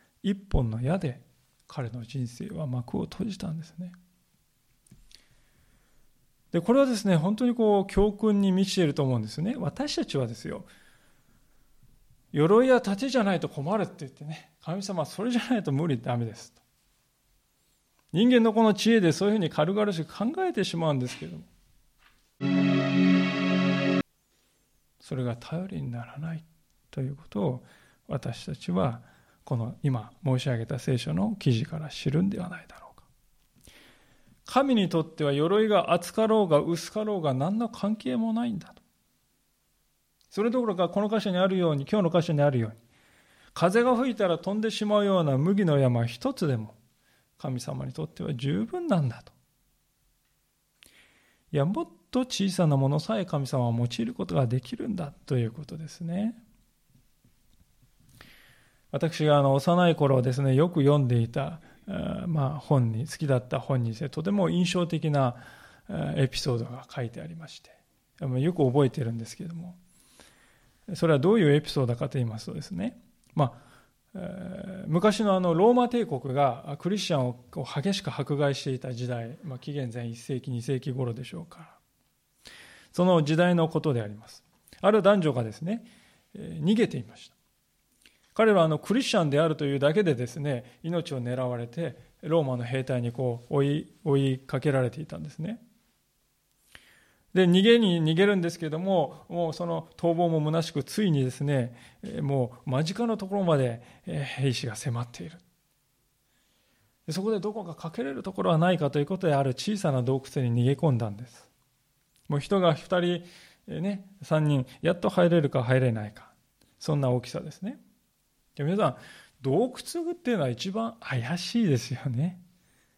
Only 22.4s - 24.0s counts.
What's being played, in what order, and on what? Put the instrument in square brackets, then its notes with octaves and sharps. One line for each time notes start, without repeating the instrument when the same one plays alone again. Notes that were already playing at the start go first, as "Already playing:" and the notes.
Already playing: [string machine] C#3 F#3 C#4 E5
D#5
C#5